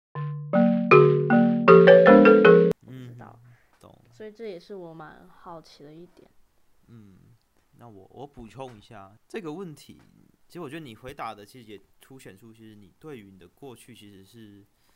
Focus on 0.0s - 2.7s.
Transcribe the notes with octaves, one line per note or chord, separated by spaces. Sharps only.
D3
F#3 A#3
D3 F#4 G#4
F#3 A#3
F3 G4 A4
B4 C#5
G#3 B3 D4 A#4 C5
A4 B4
F3 G#4 A#4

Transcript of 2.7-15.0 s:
不知道，懂。所以这也是我蛮好奇的一点。嗯。那我我补充一下这个问题，其实我觉得你回答的其实也凸显出，其实你对于你的过去其实是